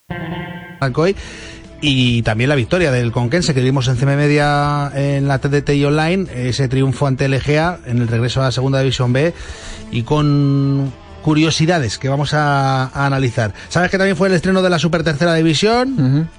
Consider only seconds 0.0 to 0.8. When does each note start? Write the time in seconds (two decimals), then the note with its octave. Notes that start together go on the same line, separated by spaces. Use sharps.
0.11 F3
0.21 E3
0.31 F3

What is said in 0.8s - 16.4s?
Alcoy. Y también la victoria del Conquense que vimos en CM Media en la TDT y online, ese triunfo ante el Egea en el regreso a la segunda división B y con curiosidades que vamos a, a, analizar. Sabes que también fue el estreno de la Super Tercera División, uh -huh.